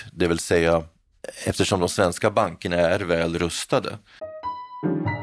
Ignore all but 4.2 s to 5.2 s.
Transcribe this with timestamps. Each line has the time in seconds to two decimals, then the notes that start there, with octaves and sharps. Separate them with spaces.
4.21 D#5
4.43 B5
4.83 D3 D#3 F3 G3 C#4
5.05 A#1 A#5 B6